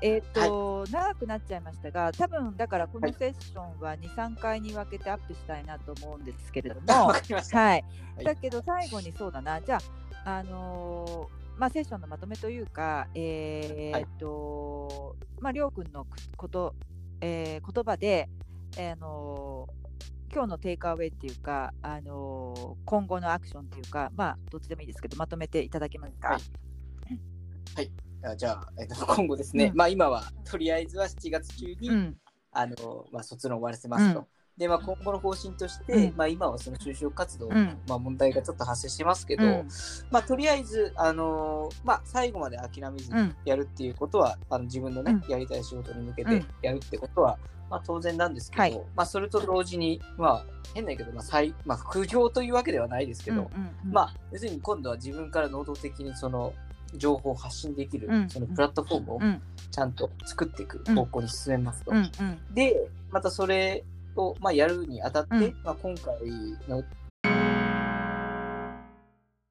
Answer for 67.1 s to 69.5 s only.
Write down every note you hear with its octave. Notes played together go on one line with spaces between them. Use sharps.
B1 G#3 C#7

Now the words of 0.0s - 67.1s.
えっ、と、長くなっちゃいましたが、多分だからこのセッションは2、3回に分けてアップしたいなと思うんですけれども。はい、はい。だけど最後にそうだな、じゃあ、あのーまあ、セッションのまとめというか、えーっと、まあ、りょうくんのこと、えー言葉で、えーあのー今日のテイクアウェイっていうか、あのー今後のアクションっていうか、まあ、どっちでもいいですけど、まとめていただけますか？はい。あじゃあ、えっと、今後ですね、うん。まあ今はとりあえずは7月中に、うん、あのまあ、卒論終わらせますと。うんで、まあ、今後の方針として、うん。まあ、今はその就職活動、うん。まあ、問題がちょっと発生してますけど、うん。まあ、とりあえず、あのまあ、最後まで諦めずにうん。やるっていうことは、あの自分のね、うん。やりたい仕事に向けてうん。やるってことは、まあ、当然なんですけど、はい。まあ、それと同時に、まあ、変だけど、まあ再まあ、副業というわけではないですけど、うんまあ、要するに今度は自分から能動的にその情報を発信できる、うん。そのプラットフォームをうん。ちゃんと作っていく方向に進めますと。で、またそれを、まあ、やるにあたって、うん。まあ、今回の